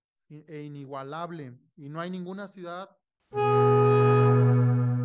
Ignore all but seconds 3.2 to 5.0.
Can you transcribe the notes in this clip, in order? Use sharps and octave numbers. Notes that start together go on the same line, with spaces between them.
B2 G#4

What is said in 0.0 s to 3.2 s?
e inigualable. Y no hay ninguna ciudad